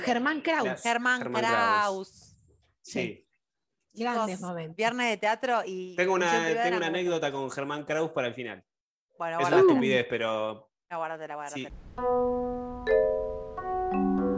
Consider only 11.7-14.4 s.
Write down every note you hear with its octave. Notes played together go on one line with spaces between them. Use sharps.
B3
A4 C5 D#5
F#4
G3 C#4
G2